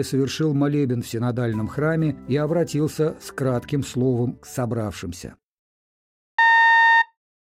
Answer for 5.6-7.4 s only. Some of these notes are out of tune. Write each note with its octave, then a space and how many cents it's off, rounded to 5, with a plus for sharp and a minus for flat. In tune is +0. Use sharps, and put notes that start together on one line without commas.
A#5 -30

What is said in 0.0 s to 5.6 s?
совершил молебен в синодальном храме и обратился с кратким словом к собравшимся.